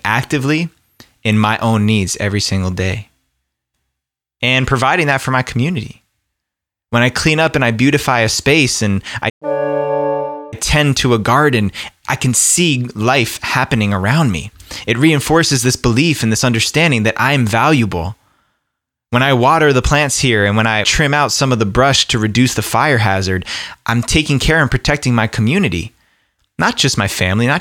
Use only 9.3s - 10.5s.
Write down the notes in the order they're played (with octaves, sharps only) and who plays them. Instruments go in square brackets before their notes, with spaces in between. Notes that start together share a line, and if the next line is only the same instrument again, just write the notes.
[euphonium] D3 [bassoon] D4 [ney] C#5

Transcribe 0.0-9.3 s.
actively in my own needs every single day and providing that for my community. When I clean up and I beautify a space and I